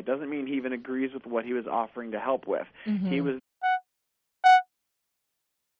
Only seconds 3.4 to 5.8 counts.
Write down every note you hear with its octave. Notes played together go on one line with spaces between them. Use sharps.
F#5
F#5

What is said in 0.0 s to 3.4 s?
It doesn't mean he even agrees with what he was offering to help with. Mhm. He was